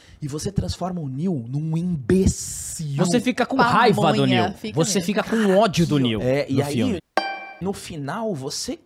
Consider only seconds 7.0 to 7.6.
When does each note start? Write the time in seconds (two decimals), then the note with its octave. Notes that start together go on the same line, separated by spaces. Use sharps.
7.17 G5